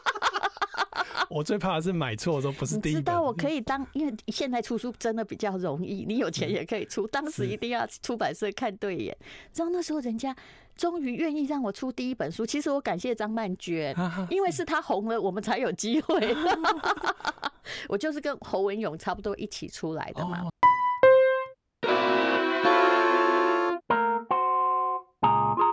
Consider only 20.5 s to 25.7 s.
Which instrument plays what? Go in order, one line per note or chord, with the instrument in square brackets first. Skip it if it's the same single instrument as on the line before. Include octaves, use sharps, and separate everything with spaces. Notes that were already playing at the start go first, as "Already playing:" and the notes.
[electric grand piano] B5
C5
[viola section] C4 E4 F#4 [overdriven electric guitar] A#4 D5
[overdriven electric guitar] F4 [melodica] A4 C#5
[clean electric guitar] A3 A#3 A#4
F#4 C5
C#2 A#2 G#4 A#5
F4 G#4 A#5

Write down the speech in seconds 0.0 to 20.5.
我最怕的是买错，说不是第一。知道我可以当，因为现在出书真的比较容易，你有钱也可以出。当时一定要出版社看对眼，知道那时候人家终于愿意让我出第一本书。其实我感谢张曼娟，因为是她红了，我们才有机会。我就是跟侯文勇差不多一起出来的嘛。